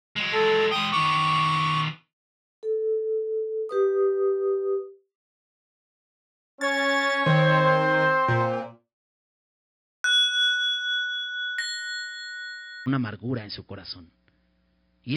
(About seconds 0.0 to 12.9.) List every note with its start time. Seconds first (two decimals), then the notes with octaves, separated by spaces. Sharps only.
0.16 F#3 G#3
0.33 A4
0.71 G#3 G5 D#6
0.92 D#3 B3 C#6 D6
2.63 A4
3.69 G4 B4 D#6
6.61 C#4 C#5 A6
7.26 D#3 C4 C5
8.28 A#2
10.04 F#6
11.58 A#6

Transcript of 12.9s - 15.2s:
una amargura en su corazón. Y